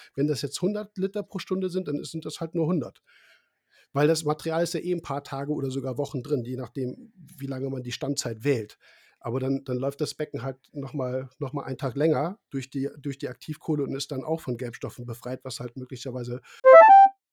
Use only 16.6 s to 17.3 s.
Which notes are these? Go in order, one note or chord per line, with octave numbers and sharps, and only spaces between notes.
C5
E5
A5
G5